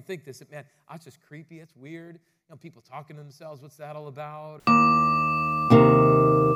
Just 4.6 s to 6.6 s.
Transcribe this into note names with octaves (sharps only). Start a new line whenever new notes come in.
D#2 D6
D#2 C3 D#3